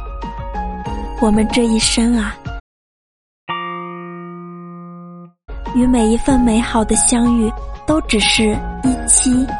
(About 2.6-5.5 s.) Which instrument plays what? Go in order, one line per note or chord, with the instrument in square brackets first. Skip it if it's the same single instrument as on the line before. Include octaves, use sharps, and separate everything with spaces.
[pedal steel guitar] F3 A#5 D6